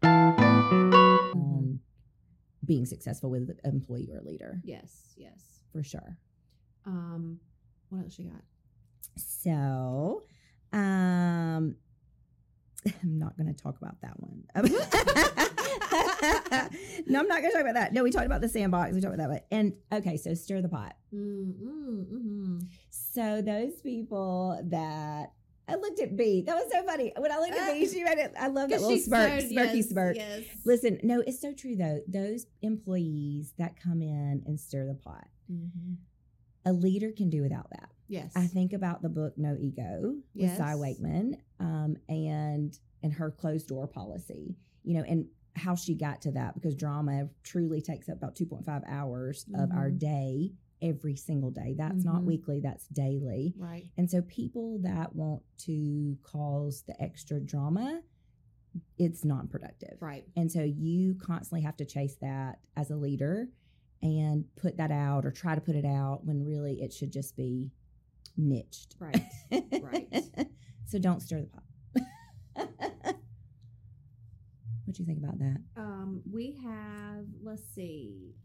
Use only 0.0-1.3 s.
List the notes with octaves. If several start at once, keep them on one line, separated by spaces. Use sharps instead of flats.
E3 F5 A5
A2 B3 B4 D5
F#3
B4 C#5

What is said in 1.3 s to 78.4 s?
on being successful with an employee or leader Yes. Yes. for sure. Um what else you got? So, um, I'm not going to talk about that one. no, I'm not going to talk about that. No, we talked about the sandbox. We talked about that. One. And okay, so stir the pot. Mm, mm, mhm. So those people that I looked at B. That was so funny. When I looked at B, she made it. I love that little she's smirk, so- smirky yes, smirk. Yes. Listen, no, it's so true though. Those employees that come in and stir the pot, Mhm. a leader can do without that. Yes. I think about the book No Ego with Yes. Cy Wakeman, um, and and her closed door policy. You know, and how she got to that because drama truly takes up about two point five hours of our Mhm. day every single day. That's not Mhm. weekly. That's daily. Right. And so people that want to cause the extra drama, it's non-productive. Right. And so you constantly have to chase that as a leader and put that out or try to put it out when really it should just be niched. Right. Right. so don't stir the pot. what do you think about that? Um, we have, let's see.